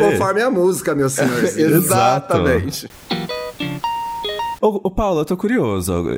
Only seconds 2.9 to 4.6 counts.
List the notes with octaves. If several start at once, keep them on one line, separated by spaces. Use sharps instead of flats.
E3 F#3 A#3 F4 G4
B4 D#5
C#3 F3 D4
A#5
G#4 D#5
A#5